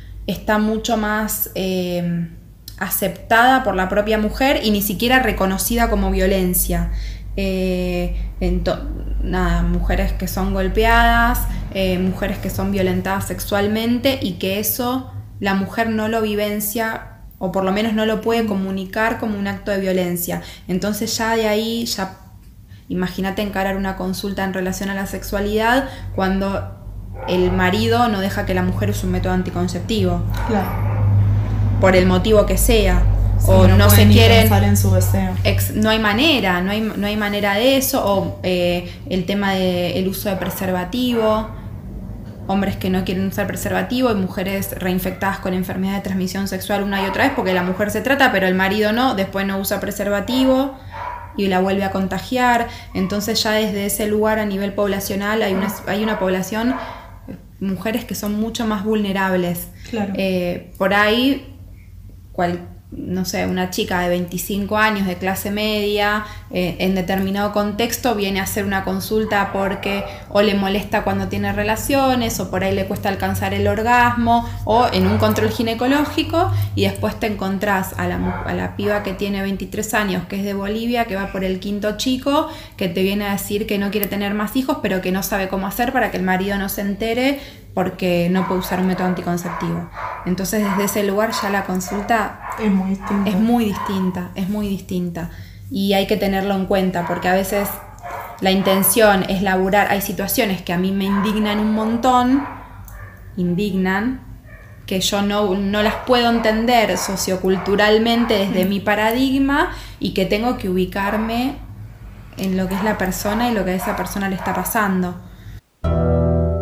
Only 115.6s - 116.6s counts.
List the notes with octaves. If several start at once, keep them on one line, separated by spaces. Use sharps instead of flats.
E2 B2 G3 E5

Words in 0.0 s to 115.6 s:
está mucho más eh, aceptada por la propia mujer y ni siquiera reconocida como violencia. Eh, nada, mujeres que son golpeadas, mujeres que son violentadas sexualmente y que eso la mujer no lo vivencia o por lo menos no lo puede comunicar como un acto de violencia. Entonces ya de ahí, ya imagínate encarar una consulta en relación a la sexualidad cuando el marido no deja que la mujer use un método anticonceptivo. Claro. Por el motivo que sea. o no, se quieren en su deseo. no hay manera, no hay, no hay manera de eso, o eh, el tema del uso de preservativo hombres que no quieren usar preservativo y mujeres reinfectadas con enfermedad de transmisión sexual una y otra vez porque la mujer se trata pero el marido no, después no usa preservativo y la vuelve a contagiar. Entonces ya desde ese lugar a nivel poblacional hay una, hay una población, mujeres que son mucho más vulnerables. Claro. Eh, por ahí, cual, no sé, una chica de 25 años de clase media, eh, en determinado contexto, viene a hacer una consulta porque o le molesta cuando tiene relaciones, o por ahí le cuesta alcanzar el orgasmo, o en un control ginecológico, y después te encontrás a la, a la piba que tiene 23 años, que es de Bolivia, que va por el quinto chico, que te viene a decir que no quiere tener más hijos, pero que no sabe cómo hacer para que el marido no se entere porque no puede usar un método anticonceptivo. Entonces desde ese lugar ya la consulta es muy distinta. Es muy distinta, es muy distinta. Y hay que tenerlo en cuenta porque a veces la intención es laburar, hay situaciones que a mí me indignan un montón, indignan, que yo no, no las puedo entender socioculturalmente desde mi paradigma y que tengo que ubicarme en lo que es la persona y lo que a esa persona le está pasando